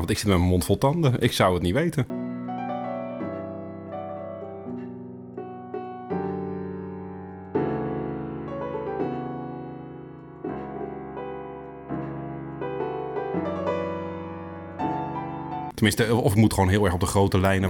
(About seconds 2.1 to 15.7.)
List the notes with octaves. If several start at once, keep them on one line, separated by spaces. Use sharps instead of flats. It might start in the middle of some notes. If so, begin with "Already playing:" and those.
Already playing: E2 B2 F#3 C#5 E5
F#5
G5
D5 F#5
C#5 E5
D5
G2 E3 C#5 E5
E5
D5 F#5
D5
C#5 E5
G4
E2 B2 F#3
F#4
F#4
F#2 D3 F#3 G4
D2 C#3 E3 F#4 A4
C#5
B4
A4
G4
E2 C#3 E3 F#4
C#2 C#3 E3 F#4
G4
F#4
G4 B4
C#2 C#3 E3
G4 B4
F#4 A4
G4 B4
F#2 E3 E5
D5
C#5
B4 D5
C#2 C#3 E3 F#5 A5
G5 B5
F#5 A5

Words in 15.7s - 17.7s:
Tenminste, of ik moet gewoon heel erg op de grote lijnen...